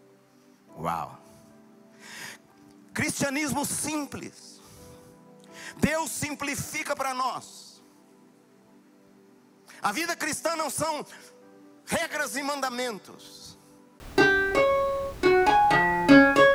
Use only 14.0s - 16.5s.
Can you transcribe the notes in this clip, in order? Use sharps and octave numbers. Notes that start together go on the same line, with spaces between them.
G4
C#5
F#4
G#5
F3
C#4
C#5